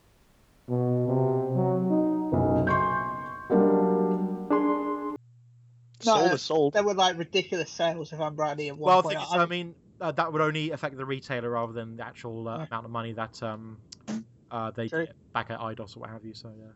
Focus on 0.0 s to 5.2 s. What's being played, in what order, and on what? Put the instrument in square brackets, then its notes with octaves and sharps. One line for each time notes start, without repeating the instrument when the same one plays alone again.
[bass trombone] B2
C3
F#3
D#4
[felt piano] F#1 B1
C6 C#6 G6
F#3 G3 A#3 D4
[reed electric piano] D4 G#4 C6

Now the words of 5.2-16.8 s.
No, sold uh, sold. There were like ridiculous sales, if I'm rightly. At Well, I think I mean uh, that would only affect the retailer rather than the actual uh, Yeah. amount of money that um uh, they True. get back at Eidos or what have you. So yeah.